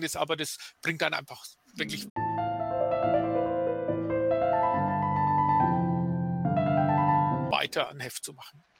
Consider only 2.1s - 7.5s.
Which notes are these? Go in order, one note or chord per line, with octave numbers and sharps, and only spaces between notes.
A2 E3 A5
F5
E5
C5
D5
E5
A2 E3 F5
D5
C5
B4
C5
B4
A2 E3 D5
C5
E5
F5
A5
B5
G2 D3 A5
A5
B5
A5
A5
B5
A5
F2 C3 E3 G5
G2 D3 F5
E5
F5
G5
A5
B5
A5
C3 E3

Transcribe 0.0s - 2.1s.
ist, aber das bringt dann einfach wirklich mhm.